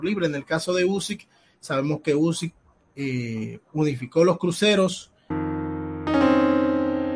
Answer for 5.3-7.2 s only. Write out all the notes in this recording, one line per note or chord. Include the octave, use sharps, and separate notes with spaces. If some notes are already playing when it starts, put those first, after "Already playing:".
Already playing: F2 D#3
D#4
C#4
C4